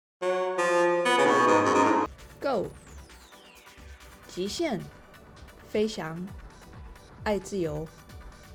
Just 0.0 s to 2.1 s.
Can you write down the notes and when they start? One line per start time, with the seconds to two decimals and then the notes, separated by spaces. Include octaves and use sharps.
0.22 F#3
0.58 F3
1.05 B3
1.18 C#3
1.26 A2
1.30 B2
1.47 G#2
1.65 F#2
1.74 G#2
1.84 A2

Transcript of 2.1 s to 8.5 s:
go！极限飞翔，爱自由，